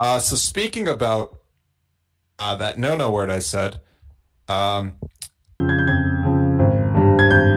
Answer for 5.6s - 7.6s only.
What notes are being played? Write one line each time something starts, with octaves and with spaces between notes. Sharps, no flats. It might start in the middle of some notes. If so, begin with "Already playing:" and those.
Already playing: F2 C#3 F3 G6
G#6
G6
F2 G#6
C#3 F3
G#1
G2 G3
G#6
G#1 G6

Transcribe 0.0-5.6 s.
Uh, so speaking about uh, that no-no word I said, um,